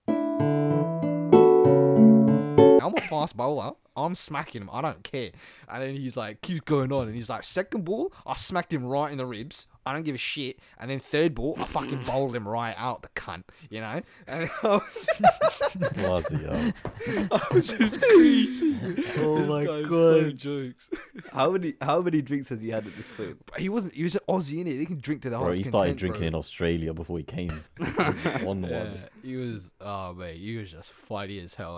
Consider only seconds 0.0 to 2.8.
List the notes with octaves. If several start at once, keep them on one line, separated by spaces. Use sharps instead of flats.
D4 E4
D3
E3
D4
B3 F#4 A4
C#3
A3
D3
C#4 F#4 A4